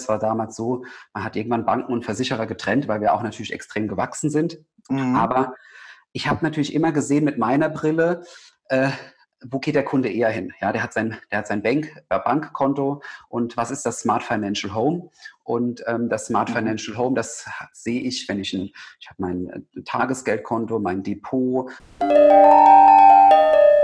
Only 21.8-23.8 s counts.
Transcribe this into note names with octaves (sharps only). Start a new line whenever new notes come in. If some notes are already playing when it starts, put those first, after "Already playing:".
D4 G4 F5
D5
D#5
G5
A5
A#5
A5
G5
A5
G5
F5
D#5
D5